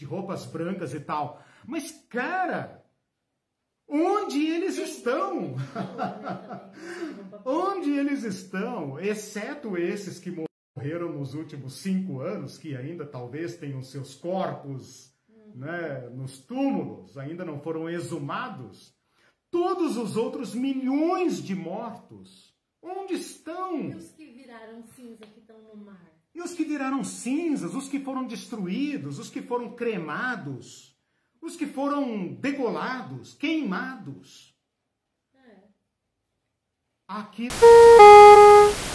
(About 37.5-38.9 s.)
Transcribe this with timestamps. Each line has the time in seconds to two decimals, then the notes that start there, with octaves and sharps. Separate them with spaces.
37.63 A#4
37.99 G#4
38.36 G#4